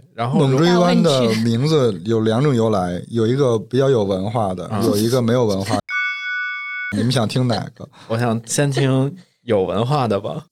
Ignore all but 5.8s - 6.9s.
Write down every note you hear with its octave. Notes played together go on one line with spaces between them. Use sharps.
D6 F#6 C#7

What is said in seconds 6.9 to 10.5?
你们想听哪个？我想先听有文化的吧。